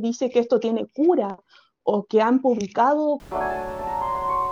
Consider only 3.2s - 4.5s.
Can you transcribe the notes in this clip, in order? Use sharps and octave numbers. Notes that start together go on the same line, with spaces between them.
F#3 A3 D4 A5
G#5
A5
A5
A#5
C6
C6
C#6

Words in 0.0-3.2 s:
dice que esto tiene cura o que han publicado